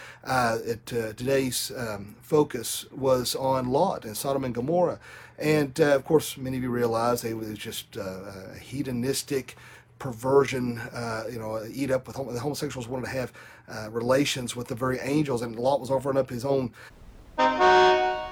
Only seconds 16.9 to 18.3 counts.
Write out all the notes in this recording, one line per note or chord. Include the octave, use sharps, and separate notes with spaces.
C4 D#4
D#4 F#4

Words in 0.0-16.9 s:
at today's um, focus was was on Lot and Sodom and Gomorrah. And uh, of course, many of you realize they was just uh, a hedonistic perversion, uh, you know, eat up with the homosexuals wanted to have uh, relations with the very angels, and Lot was offering up his own